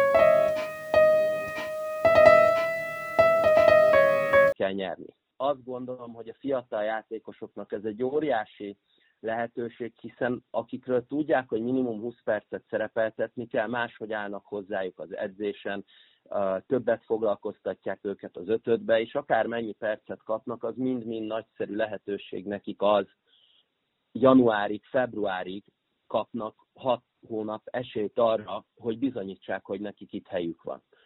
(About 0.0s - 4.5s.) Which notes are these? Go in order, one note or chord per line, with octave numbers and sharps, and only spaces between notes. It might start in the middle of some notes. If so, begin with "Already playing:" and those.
Already playing: C#5
E5
D#5
D#5
E5
D#5
E5
E5
D#5
E5
D#5
C#5
C#5